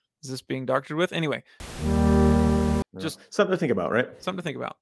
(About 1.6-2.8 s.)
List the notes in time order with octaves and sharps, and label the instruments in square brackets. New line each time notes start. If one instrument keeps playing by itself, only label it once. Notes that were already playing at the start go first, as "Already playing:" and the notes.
[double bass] D#2 G3